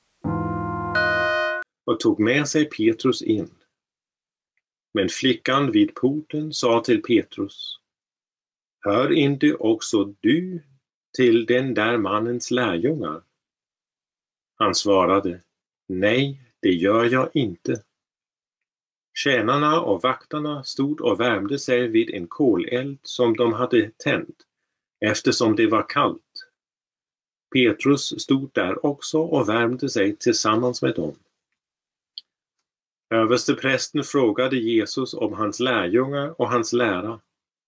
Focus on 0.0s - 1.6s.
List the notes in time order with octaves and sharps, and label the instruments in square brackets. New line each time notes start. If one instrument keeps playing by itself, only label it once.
[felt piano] E2 G#2 [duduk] F4
[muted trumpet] D#5 [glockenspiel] F#6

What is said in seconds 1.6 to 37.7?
och tog med sig Petrus in. Men flickan vid porten sa till Petrus Hör inte också du till den där mannens lärjungar? Han svarade Nej, det gör jag inte. Tjänarna och vaktarna stod och värmde sig vid en koleld som de hade tänt, eftersom det var kallt. Petrus stod där också och värmde sig tillsammans med dem. Översteprästen frågade Jesus om hans lärjungar och hans lära.